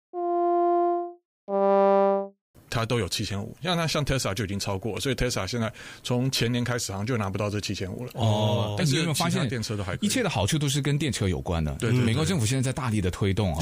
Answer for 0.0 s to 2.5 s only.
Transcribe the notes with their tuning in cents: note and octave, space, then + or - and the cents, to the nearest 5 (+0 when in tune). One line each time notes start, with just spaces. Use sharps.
F4 -5
G3 +10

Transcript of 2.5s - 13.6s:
它都有七千五，像它像 Tesla 就已经超过，所以 Tesla 现在 从前年开始好像就拿不到这七千五了。哦，但是你有没有发现，电车都还一切的好处都是跟电车有关的。对，对，对，美国政府现在在大力的推动哦。